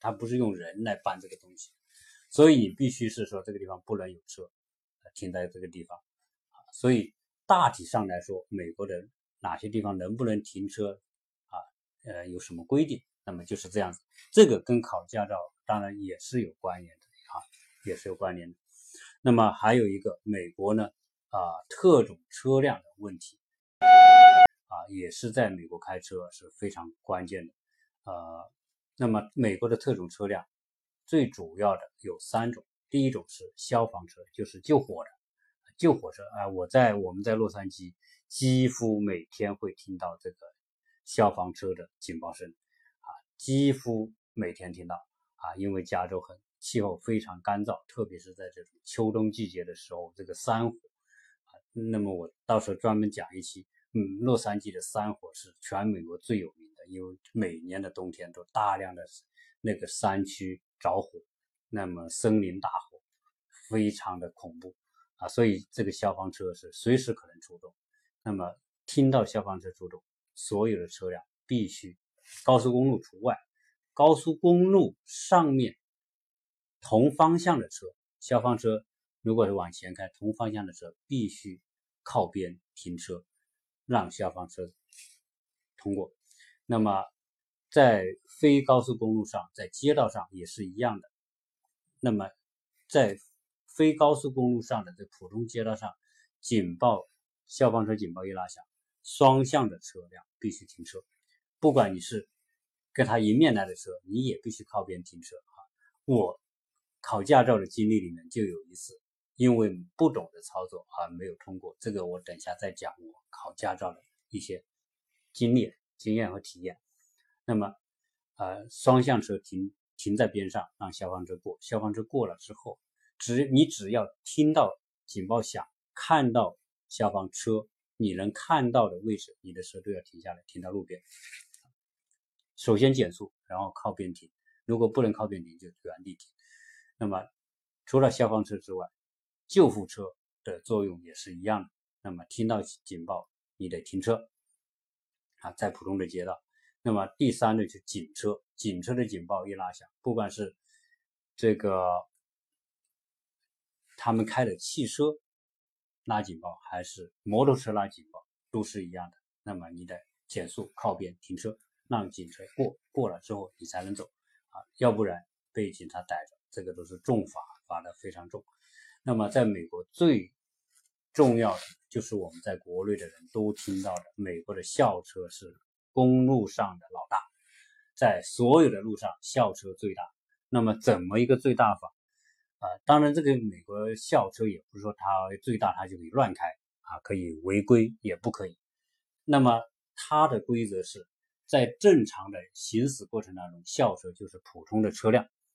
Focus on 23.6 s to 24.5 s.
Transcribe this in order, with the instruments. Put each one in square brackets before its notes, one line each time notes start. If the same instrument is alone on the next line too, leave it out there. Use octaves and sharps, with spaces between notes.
[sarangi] F#5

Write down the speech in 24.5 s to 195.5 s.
啊，也是在美国开车是非常关键的。呃，那么美国的特种车辆最主要的有三种，第一种是消防车，就是救火的救火车啊。我在我们在洛杉矶。几乎每天会听到这个消防车的警报声，啊，几乎每天听到啊，因为加州很气候非常干燥，特别是在这种秋冬季节的时候，这个山火啊，那么我到时候专门讲一期，嗯，洛杉矶的山火是全美国最有名的，因为每年的冬天都大量的那个山区着火，那么森林大火非常的恐怖啊，所以这个消防车是随时可能出动。那么，听到消防车出动，所有的车辆必须，高速公路除外。高速公路上面同方向的车，消防车如果是往前开，同方向的车必须靠边停车，让消防车通过。那么，在非高速公路上，在街道上也是一样的。那么，在非高速公路上的这普通街道上，警报。消防车警报一拉响，双向的车辆必须停车。不管你是跟他迎面来的车，你也必须靠边停车啊。我考驾照的经历里面就有一次，因为不懂得操作而没有通过。这个我等下再讲我考驾照的一些经历、经验和体验。那么，呃，双向车停停在边上，让消防车过。消防车过了之后，只你只要听到警报响，看到消防车，你能看到的位置，你的车都要停下来，停到路边。首先减速，然后靠边停。如果不能靠边停，就原地停。那么，除了消防车之外，救护车的作用也是一样的。那么，听到警报，你得停车啊，在普通的街道。那么第三呢，就警车，警车的警报一拉响，不管是这个他们开的汽车拉警报，还是摩托车拉警报，都是一样的。那么你得减速靠边停车，让警车过，过了之后你才能走啊，要不然被警察逮着，这个都是重罚，罚的非常重。那么在美国最重要的就是我们在国内的人都听到的，美国的校车是。公路上的老大，在所有的路上校车最大。那么怎么一个最大法啊？当然，这个美国校车也不是说它最大，它就可以乱开啊，可以违规也不可以。那么它的规则是在正常的行驶过程当中，校车就是普通的车辆，